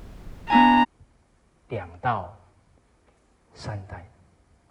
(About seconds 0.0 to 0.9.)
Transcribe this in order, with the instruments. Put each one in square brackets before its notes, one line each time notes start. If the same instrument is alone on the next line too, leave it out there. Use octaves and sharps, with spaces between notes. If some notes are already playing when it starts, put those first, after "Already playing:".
[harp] B3 E4 G#5 [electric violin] D4 A#5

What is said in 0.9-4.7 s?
两道三代，